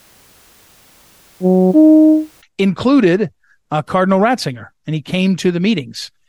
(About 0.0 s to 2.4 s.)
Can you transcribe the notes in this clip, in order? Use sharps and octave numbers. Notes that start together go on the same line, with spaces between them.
F#3
D#4